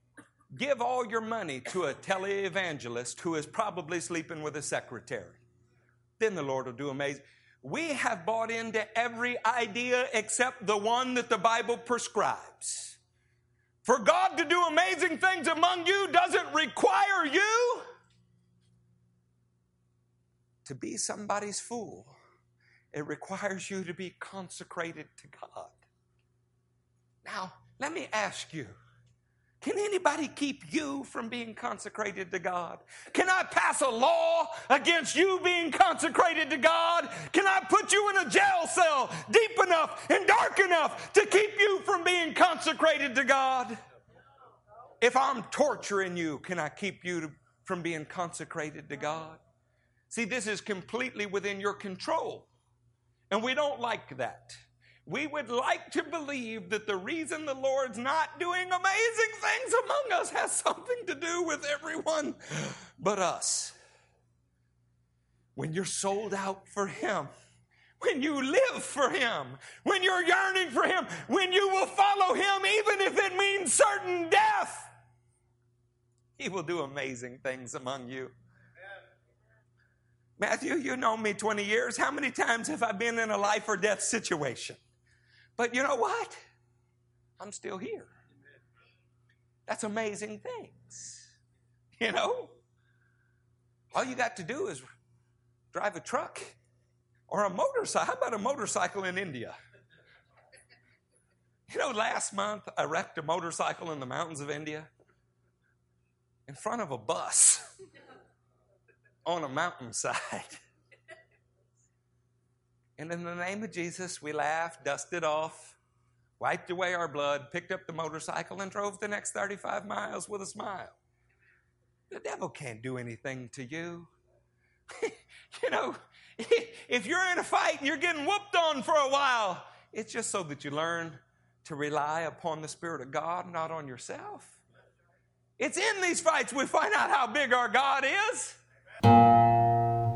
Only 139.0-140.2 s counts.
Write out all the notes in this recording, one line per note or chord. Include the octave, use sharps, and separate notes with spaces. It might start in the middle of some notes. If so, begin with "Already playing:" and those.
A#2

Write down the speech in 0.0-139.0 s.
Give all your money to a televangelist who is probably sleeping with a secretary. Then the Lord will do amazing we have bought into every idea except the one that the Bible prescribes. For God to do amazing things among you doesn't require you to be somebody's fool. It requires you to be consecrated to God. Now, let me ask you can anybody keep you from being consecrated to God? Can I pass a law against you being consecrated to God? Can I put you in a jail cell deep enough and dark enough to keep you from being consecrated to God? If I'm torturing you, can I keep you from being consecrated to God? See, this is completely within your control. And we don't like that we would like to believe that the reason the Lord's not doing amazing things among us has something to do with everyone but us. When you're sold out for Him, when you live for Him, when you're yearning for Him, when you will follow Him, even if it means certain death, He will do amazing things among you. Matthew, you know me 20 years. How many times have I been in a life or death situation? But you know what? I'm still here. That's amazing things. You know? All you got to do is drive a truck or a motorcycle. How about a motorcycle in India? You know, last month I wrecked a motorcycle in the mountains of India in front of a bus on a mountainside. And in the name of Jesus, we laughed, dusted off, wiped away our blood, picked up the motorcycle, and drove the next 35 miles with a smile. The devil can't do anything to you. you know, if you're in a fight and you're getting whooped on for a while, it's just so that you learn to rely upon the Spirit of God, not on yourself. It's in these fights we find out how big our God is.